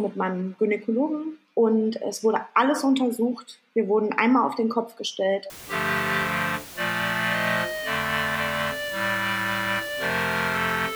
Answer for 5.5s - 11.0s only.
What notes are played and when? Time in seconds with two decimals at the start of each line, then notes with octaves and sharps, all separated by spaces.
5.69 G2 D3 F3 A3 G4
6.77 A#2 F3 A3 D5
7.31 D#5
7.84 F2 D3 A3 D5
8.38 D5
8.91 A2 G3
9.99 F2 C3 F3 A3 A#4
10.53 A4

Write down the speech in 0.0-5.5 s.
mit meinem Gynäkologen. Und es wurde alles untersucht. Wir wurden einmal auf den Kopf gestellt